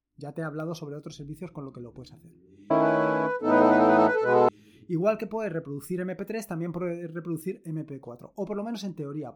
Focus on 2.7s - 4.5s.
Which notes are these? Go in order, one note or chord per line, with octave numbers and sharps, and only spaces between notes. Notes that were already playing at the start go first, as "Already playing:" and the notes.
Already playing: D#3 A3 C#4 E4
B4
A2 E3 B3 D#4 A4
B4
A4
B4
A4
B4
A4
B4
A4
B2 G#3 B3 B4
A4